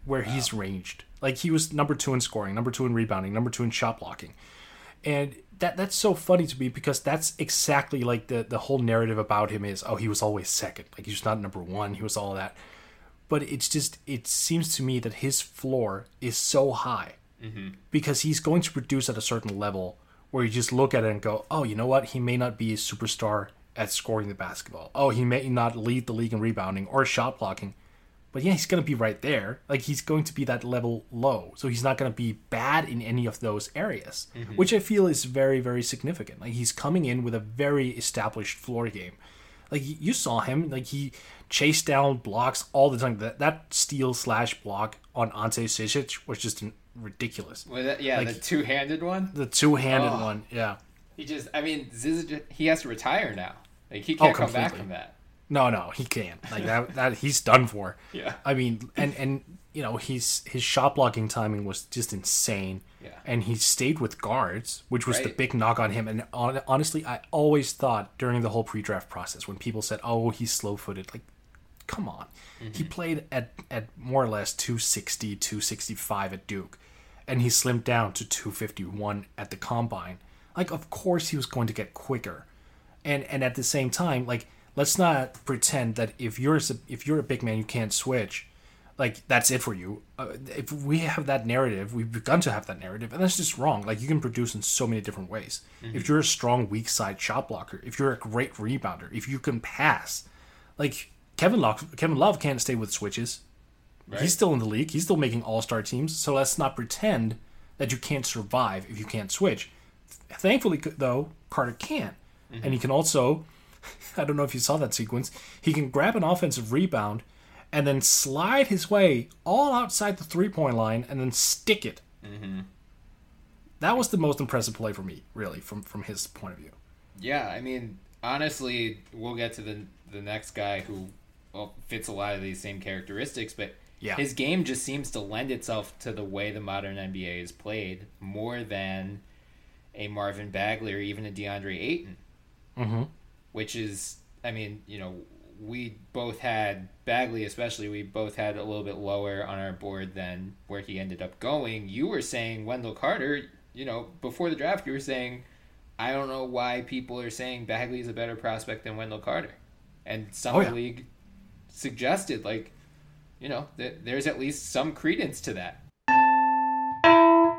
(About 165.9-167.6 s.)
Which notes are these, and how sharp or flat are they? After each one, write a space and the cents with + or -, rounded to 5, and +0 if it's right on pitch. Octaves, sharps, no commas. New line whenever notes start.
C4 +0 A5 +0
E4 +20 A#5 -30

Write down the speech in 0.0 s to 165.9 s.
where he's ranged. Like he was number two in scoring, number two in rebounding, number two in shot blocking, and that that's so funny to me because that's exactly like the the whole narrative about him is oh he was always second, like he was not number one, he was all that but it's just it seems to me that his floor is so high mm-hmm. because he's going to produce at a certain level where you just look at it and go, oh, you know what? He may not be a superstar at scoring the basketball. Oh, he may not lead the league in rebounding or shot blocking. But yeah, he's going to be right there. Like he's going to be that level low. So he's not going to be bad in any of those areas, mm-hmm. which I feel is very, very significant. Like he's coming in with a very established floor game. Like you saw him, like he chased down blocks all the time. That that steal slash block on Ante Zizic was just ridiculous. Well, that, yeah, Like- the two-handed one. The two handed Oh. one, yeah. He just, I mean, Zizic, he has to retire now. Like he oh, can't come back from that. No, no, he can't. Like that, that he's done for. Yeah. I mean, and and you know, he's his shot blocking timing was just insane. Yeah. And he stayed with guards, which was the big knock on him. And on, honestly, I always thought during the whole pre-draft process when people said, "Oh, he's slow-footed," like, come on, he Mm-hmm. played at at more or less 260, 265 at Duke, and he slimmed down to 251 at the combine. Like, of course, he was going to get quicker and and at the same time like let's not pretend that if you're a, if you're a big man you can't switch like that's it for you. Uh, if we have that narrative we've begun to have that narrative and that's just wrong. Like you can produce in so many different ways. If you're a strong weak side shot blocker if you're a great rebounder if you can pass like kevin love kevin love can't stay with switches. He's still in the league. He's still making all-star teams so let's not pretend that you can't survive if you can't switch. Thankfully though carter can and he can also i don't know if you saw that sequence he can grab an offensive rebound and then slide his way all outside the three-point line and then stick it that was the most impressive play for me really from from his point of view Yeah, I mean, honestly, we'll get to the the next guy who well, fits a lot of these same characteristics, but Yeah. his game just seems to lend itself to the way the modern NBA is played more than a Marvin Bagley or even a DeAndre Ayton. Mm-hmm. Which is, I mean, you know, we both had Bagley, especially. We both had a little bit lower on our board than where he ended up going. You were saying Wendell Carter. You know, before the draft, you were saying I don't know why people are saying Bagley is a better prospect than Wendell Carter. And some Oh, yeah. League suggested, like, you know, that there's at least some credence to that.